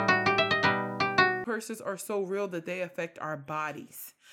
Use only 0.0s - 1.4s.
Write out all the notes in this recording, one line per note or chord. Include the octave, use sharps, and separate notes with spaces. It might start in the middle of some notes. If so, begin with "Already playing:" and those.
Already playing: A2 G3 D#4
F#4
G4
E5
D#5
B2 G3 D#4 B4
G4
F#4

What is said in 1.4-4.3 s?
curses are so real that they affect our bodies.